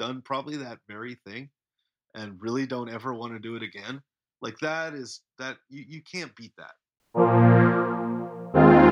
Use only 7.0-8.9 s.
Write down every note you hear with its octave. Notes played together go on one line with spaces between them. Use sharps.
A#2 F3 A#3
D#2 D#3 G#3 C4 F4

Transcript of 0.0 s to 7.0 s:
done probably that very thing and really don't ever want to do it again like that is that you, you can't beat that.